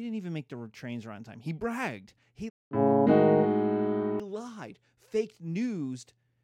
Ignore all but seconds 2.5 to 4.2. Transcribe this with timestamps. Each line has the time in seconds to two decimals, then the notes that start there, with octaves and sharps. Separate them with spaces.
2.73 A2 C#3
3.07 D#3 G#3 D#4 F#4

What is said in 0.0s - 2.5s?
didn't even make the trains run on time. He bragged, he